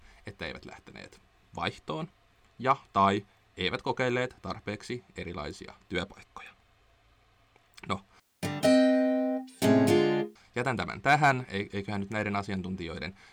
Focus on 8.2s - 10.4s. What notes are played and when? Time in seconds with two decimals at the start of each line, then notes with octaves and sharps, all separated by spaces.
8.43 D3 G3
8.63 C4 B4 D#5 G5
9.62 A2 C3 G#3 C#4
9.87 D3 G#3 D4 F4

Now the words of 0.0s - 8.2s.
että eivät lähteneet vaihtoon ja tai eivät kokeilleet tarpeeksi erilaisia työpaikkoja. No,